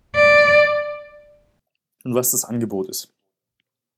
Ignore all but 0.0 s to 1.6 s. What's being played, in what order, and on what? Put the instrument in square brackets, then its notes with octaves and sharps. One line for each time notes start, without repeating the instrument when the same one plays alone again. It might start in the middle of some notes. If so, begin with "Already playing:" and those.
[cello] D5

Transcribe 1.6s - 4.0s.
und was das Angebot ist.